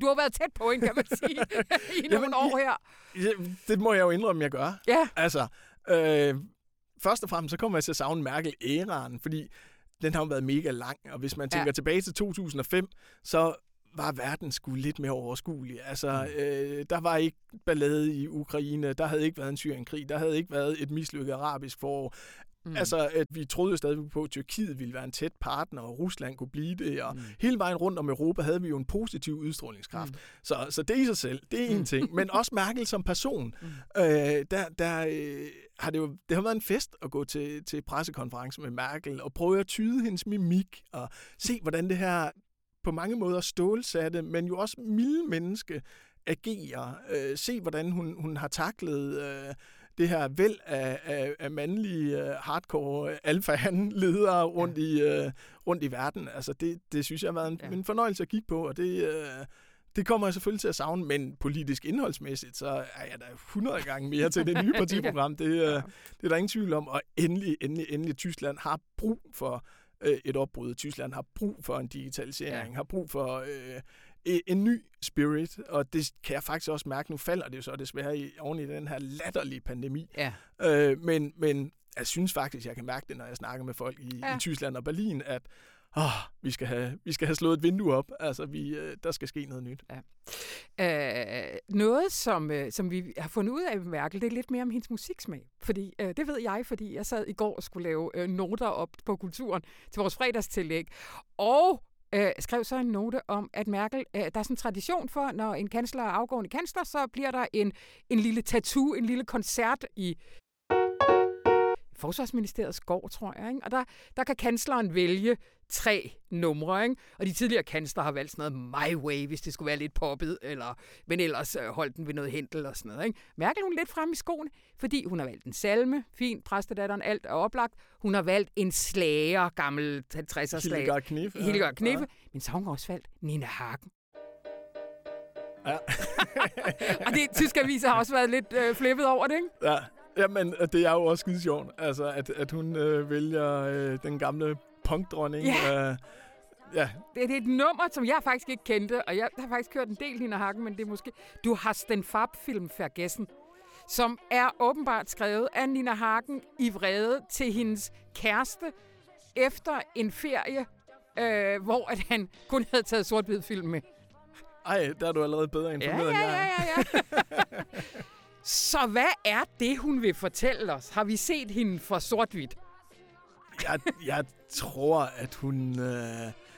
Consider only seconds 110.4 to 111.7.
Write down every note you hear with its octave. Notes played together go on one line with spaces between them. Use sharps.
F#4 A#4
C#5
F#4 A#4
F#4 A#4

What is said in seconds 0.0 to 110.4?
Du har været tæt på hende, kan man sige, i nogle Jamen, år her. Ja, det må jeg jo indrømme, jeg gør. Ja. Altså, øh, først og fremmest, så kommer jeg til at savne Merkel-æraen, fordi den har jo været mega lang, og hvis man tænker ja. tilbage til 2005, så var verden skulle lidt mere overskuelig. Altså, mm. øh, der var ikke ballade i Ukraine, der havde ikke været en Syrienkrig, der havde ikke været et mislykket arabisk forår. Mm. Altså, at vi troede jo stadig på, at Tyrkiet ville være en tæt partner, og Rusland kunne blive det, og mm. hele vejen rundt om Europa havde vi jo en positiv udstrålingskraft. Mm. Så, så det i sig selv, det er en mm. ting. Men også Merkel som person. Mm. Øh, der der øh, har det jo det har været en fest at gå til, til pressekonference med Merkel, og prøve at tyde hendes mimik, og se, hvordan det her på mange måder stålsatte, men jo også milde menneske agerer. Øh, se, hvordan hun, hun har taklet øh, det her væld af, af, af mandlige uh, hardcore alfa-ledere rundt, ja. i, uh, rundt i verden. Altså det, det synes jeg har været en, ja. en fornøjelse at kigge på, og det, uh, det kommer jeg selvfølgelig til at savne, men politisk indholdsmæssigt, så er jeg da 100 gange mere til det nye partiprogram. Det, uh, ja. det er der ingen tvivl om, og endelig, endelig, endelig Tyskland har brug for et opbrud. Tyskland har brug for en digitalisering, ja. har brug for øh, en ny spirit, og det kan jeg faktisk også mærke. Nu falder det så desværre i, oven i den her latterlige pandemi. Ja. Øh, men, men jeg synes faktisk, jeg kan mærke det, når jeg snakker med folk i, ja. i Tyskland og Berlin, at oh, vi, skal have, vi skal have slået et vindue op. Altså, vi, øh, der skal ske noget nyt. Ja. Øh, noget, som, øh, som vi har fundet ud af med Merkel, det er lidt mere om hendes musiksmag. Fordi, øh, det ved jeg, fordi jeg sad i går og skulle lave øh, noter op på kulturen til vores fredagstillæg. Og øh, skrev så en note om, at Merkel, øh, der er sådan en tradition for, når en kansler er afgående kansler, så bliver der en, en lille tattoo, en lille koncert i